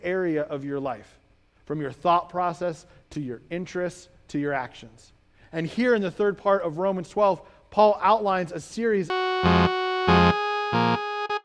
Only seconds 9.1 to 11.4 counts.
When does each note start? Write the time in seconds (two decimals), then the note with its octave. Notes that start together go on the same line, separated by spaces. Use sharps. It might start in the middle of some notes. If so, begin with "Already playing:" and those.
Already playing: F#4
9.43 F2 F3 G#3
10.08 F2 F3 G#3 G#4
10.72 A#2 F3 A#3
11.30 G#4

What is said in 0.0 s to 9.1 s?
area of your life, from your thought process to your interests to your actions. And here in the third part of Romans 12, Paul outlines a series